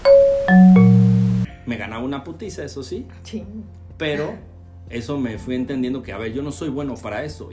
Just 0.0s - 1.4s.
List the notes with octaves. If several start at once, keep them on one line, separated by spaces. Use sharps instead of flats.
C#5
F#3
A#2